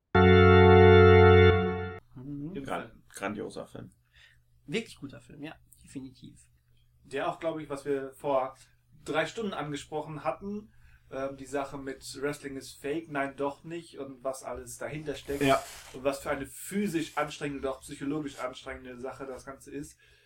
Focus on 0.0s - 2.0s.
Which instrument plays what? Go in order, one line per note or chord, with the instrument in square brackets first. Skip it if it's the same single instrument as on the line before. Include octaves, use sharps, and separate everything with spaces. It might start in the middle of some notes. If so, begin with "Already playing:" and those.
[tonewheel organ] F#2 F#4 A4 F5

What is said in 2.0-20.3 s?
Im Gran grandioser Film. Wirklich guter Film, ja, definitiv. Der auch, glaube ich, was wir vor drei Stunden angesprochen hatten, ähm, die Sache mit Wrestling ist fake, nein doch nicht und was alles dahinter steckt Ja. und was für eine physisch anstrengende oder auch psychologisch anstrengende Sache das Ganze ist,